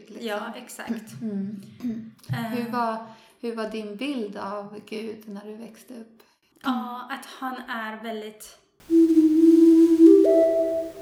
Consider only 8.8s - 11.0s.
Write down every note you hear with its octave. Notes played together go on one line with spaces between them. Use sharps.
E4
E4
D#4
E4
G4
E5